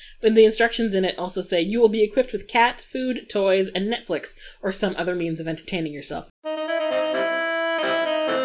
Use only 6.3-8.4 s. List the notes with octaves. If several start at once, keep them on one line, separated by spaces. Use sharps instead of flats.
D#4
D#4
E4
D#4
C4 D#4
G3 C4 E4
D#4
G3 C4 E4
D#4
E3 A3 C4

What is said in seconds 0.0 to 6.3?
But the instructions in it also say you will be equipped with cat food, toys, and Netflix or some other means of entertaining yourself.